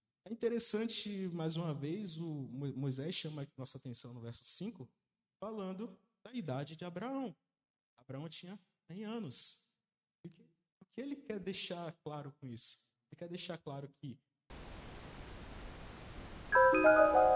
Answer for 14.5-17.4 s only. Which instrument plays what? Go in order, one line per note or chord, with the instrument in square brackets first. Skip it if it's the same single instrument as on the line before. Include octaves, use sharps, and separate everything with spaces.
[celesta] C5 B5 E6 G6 G#6
D#4 F#4 D#6 D#7
D#5 G#5 F6 F#6
D5 D#5 G#5 D#6
C5 F#5 D#6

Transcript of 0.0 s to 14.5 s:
É interessante, mais uma vez, o Moisés chama nossa atenção no verso 5, falando da idade de Abraão. Abraão tinha 100 anos. O que, o que ele quer deixar claro com isso? Ele quer deixar claro que